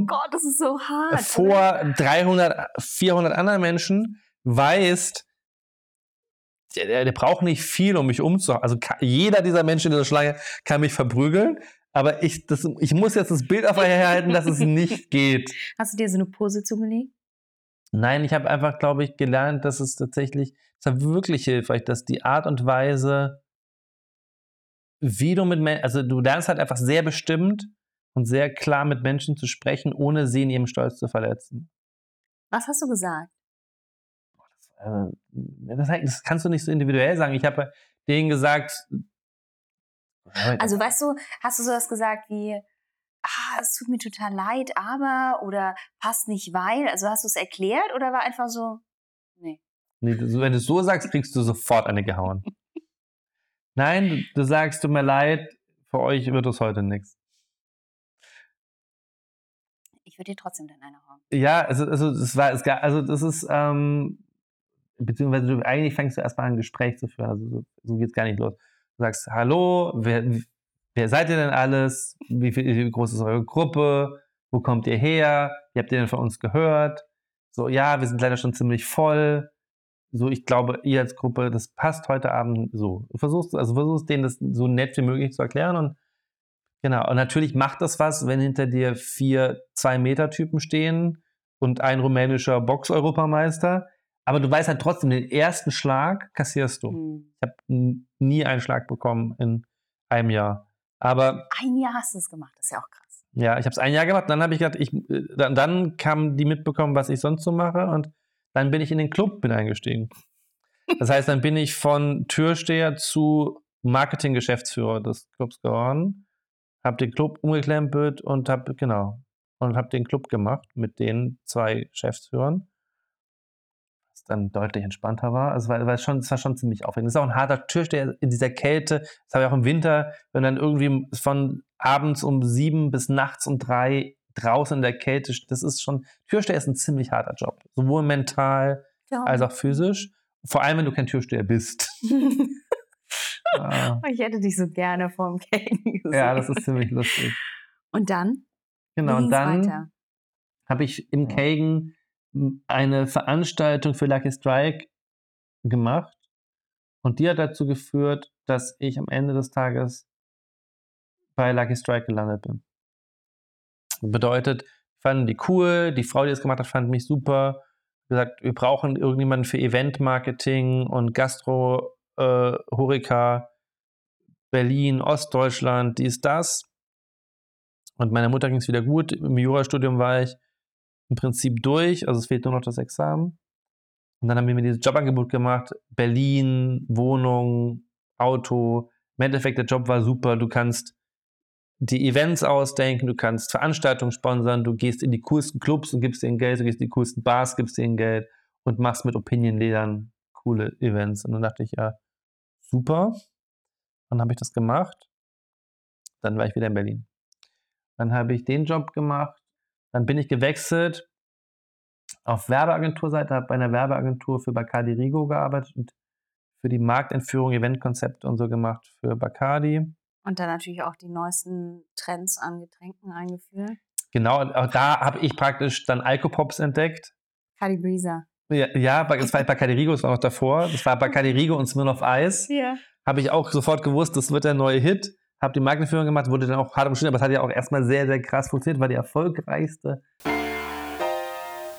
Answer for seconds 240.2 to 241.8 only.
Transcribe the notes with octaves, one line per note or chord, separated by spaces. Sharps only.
D2 D3 D4 F5 A#5 C7
F4 C5 D#5 G5 A#5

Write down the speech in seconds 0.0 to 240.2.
Oh Gott, das ist so hart. Vor oder? 300, 400 anderen Menschen weißt, der, der braucht nicht viel, um mich umzuhauen. Also jeder dieser Menschen in dieser Schlange kann mich verprügeln, aber ich, das, ich muss jetzt das Bild aufrechterhalten, dass es nicht geht. Hast du dir so eine Pose zugelegt? Nein, ich habe einfach, glaube ich, gelernt, dass es tatsächlich, es war wirklich hilfreich, dass die Art und Weise, wie du mit Menschen, also du lernst halt einfach sehr bestimmt und sehr klar mit Menschen zu sprechen, ohne sie in ihrem Stolz zu verletzen. Was hast du gesagt? Das, äh, das kannst du nicht so individuell sagen. Ich habe denen gesagt. Also weißt du, hast du sowas gesagt wie, ah, es tut mir total leid, aber oder passt nicht, weil? Also hast du es erklärt oder war einfach so, nee. nee wenn du es so sagst, kriegst du sofort eine gehauen. Nein, du, du sagst, tut mir leid, für euch wird es heute nichts. Ich würde dir trotzdem dann eine hauen. Ja, also, also das war, also das ist, ähm, beziehungsweise du, eigentlich fängst du erstmal an, ein Gespräch zu führen. Also so, so geht's gar nicht los. Du sagst, hallo, wer, wer seid ihr denn alles? Wie, viel, wie groß ist eure Gruppe? Wo kommt ihr her? Wie habt ihr denn von uns gehört? So, ja, wir sind leider schon ziemlich voll so, ich glaube, ihr als Gruppe, das passt heute Abend so. Du versuchst, also versuchst denen das so nett wie möglich zu erklären und genau. Und natürlich macht das was, wenn hinter dir vier Zwei-Meter-Typen stehen und ein rumänischer Box-Europameister. Aber du weißt halt trotzdem, den ersten Schlag kassierst du. Mhm. Ich habe nie einen Schlag bekommen in einem Jahr. Aber ein Jahr hast du es gemacht, das ist ja auch krass. Ja, ich habe es ein Jahr gemacht. Dann habe ich gedacht, ich, äh, dann, dann kamen die mitbekommen, was ich sonst so mache und dann bin ich in den Club mit eingestiegen. Das heißt, dann bin ich von Türsteher zu Marketinggeschäftsführer des Clubs geworden, habe den Club umgeklempelt und habe genau und habe den Club gemacht mit den zwei Geschäftsführern, was dann deutlich entspannter war. Also weil, weil schon, war schon ziemlich aufregend. Es ist auch ein harter Türsteher in dieser Kälte. Das habe ich auch im Winter, wenn dann irgendwie von abends um sieben bis nachts um drei draußen in der Kälte, das ist schon, Türsteher ist ein ziemlich harter Job. Sowohl mental ja. als auch physisch. Vor allem, wenn du kein Türsteher bist. ah. Ich hätte dich so gerne vorm Kagen gesehen. Ja, das ist ziemlich lustig. Und dann? Genau, und dann habe ich im Kagen eine Veranstaltung für Lucky Strike gemacht. Und die hat dazu geführt, dass ich am Ende des Tages bei Lucky Strike gelandet bin. Bedeutet, fanden die cool, die Frau, die das gemacht hat, fand mich super. Gesagt, wir brauchen irgendjemanden für Event-Marketing und Gastro, äh, Horeca, Berlin, Ostdeutschland, dies, das. Und meiner Mutter ging es wieder gut. Im Jurastudium war ich im Prinzip durch, also es fehlt nur noch das Examen. Und dann haben wir mir dieses Jobangebot gemacht, Berlin, Wohnung, Auto. Im Endeffekt, der Job war super. Du kannst die Events ausdenken, du kannst Veranstaltungen sponsern, du gehst in die coolsten Clubs und gibst ihnen Geld, du gehst in die coolsten Bars, gibst ihnen Geld und machst mit Opinion-Ledern coole Events. Und dann dachte ich, ja, super. Dann habe ich das gemacht. Dann war ich wieder in Berlin. Dann habe ich den Job gemacht. Dann bin ich gewechselt auf Werbeagenturseite, habe bei einer Werbeagentur für Bacardi Rigo gearbeitet und für die Marktentführung, Eventkonzepte und so gemacht für Bacardi. Und dann natürlich auch die neuesten Trends an Getränken eingeführt. Genau, auch da habe ich praktisch dann Alkopops entdeckt. Breezer. Ja, ja, das war Bacardi Rigo, das war noch davor. Das war Bacardi Rigo und Smirnoff Ice. Ja. Habe ich auch sofort gewusst, das wird der neue Hit. Habe die Markenführung gemacht, wurde dann auch hart umstritten, aber es hat ja auch erstmal sehr, sehr krass funktioniert, war die erfolgreichste